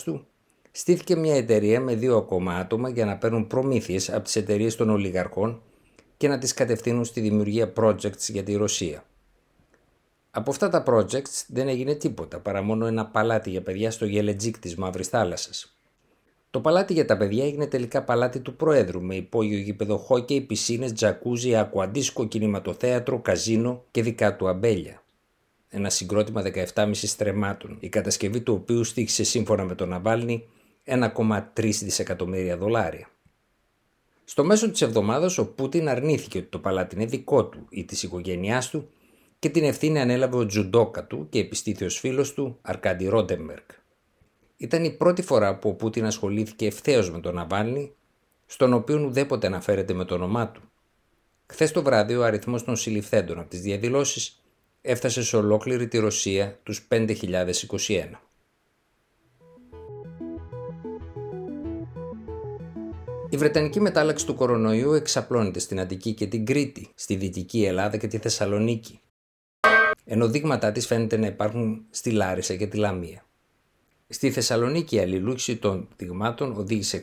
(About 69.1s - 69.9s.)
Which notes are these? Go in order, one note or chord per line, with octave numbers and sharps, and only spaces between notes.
A3 D#5 C#6 G6